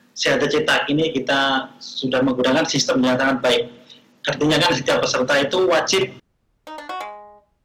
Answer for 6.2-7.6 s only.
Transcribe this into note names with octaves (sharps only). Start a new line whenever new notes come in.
D#4
D4
F#4
G#3